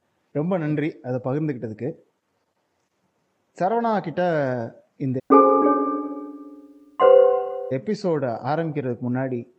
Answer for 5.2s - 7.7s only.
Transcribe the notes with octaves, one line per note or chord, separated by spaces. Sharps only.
C#4 F#4 G#4 A4 C5 G#5
D4 G#4 C#5
G4 B4 C5 F#5 C6